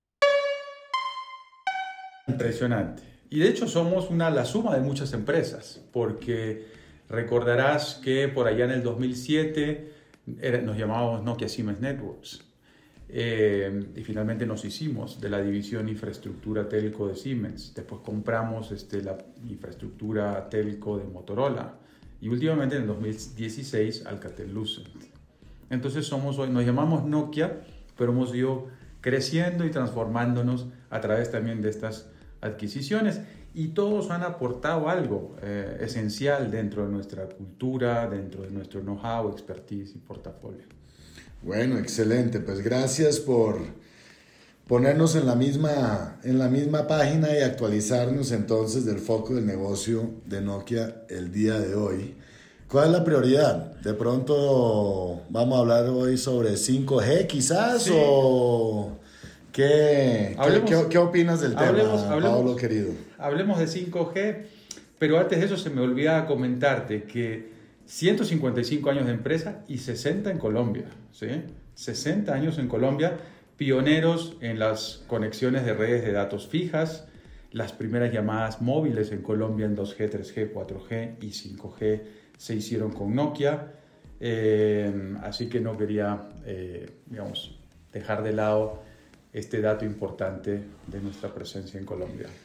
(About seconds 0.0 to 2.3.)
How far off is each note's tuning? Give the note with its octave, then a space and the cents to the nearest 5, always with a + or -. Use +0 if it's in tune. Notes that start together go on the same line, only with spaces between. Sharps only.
C#5 +40
C6 -5
F#5 +45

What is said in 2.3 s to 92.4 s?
Impresionante. Y de hecho somos una, la suma de muchas empresas, porque recordarás que por allá en el 2007 era- nos llamábamos Nokia Siemens Networks. Eh, y finalmente nos hicimos de la división infraestructura telco de Siemens. Después compramos este, la infraestructura telco de Motorola. Y últimamente en el 2016 Alcatel-Lucent. Entonces somos hoy, nos llamamos Nokia, pero hemos ido creciendo y transformándonos a través también de estas adquisiciones y todos han aportado algo eh, esencial dentro de nuestra cultura, dentro de nuestro know-how, expertise y portafolio. Bueno, excelente. Pues gracias por ponernos en la misma, en la misma página y actualizarnos entonces del foco del negocio de Nokia el día de hoy. ¿Cuál es la prioridad? De pronto vamos a hablar hoy sobre 5G quizás Sí. o qué, Hablemos- qué, opinas del hablemos- tema, hablemos- Pablo querido? Hablemos de 5G, pero antes de eso se me olvidaba comentarte que 155 años de empresa y 60 en Colombia, ¿sí? 60 años en Colombia, pioneros en las conexiones de redes de datos fijas, las primeras llamadas móviles en Colombia en 2G, 3G, 4G y 5G se hicieron con Nokia, eh, así que no quería, eh, digamos, dejar de lado este dato importante de nuestra presencia en Colombia.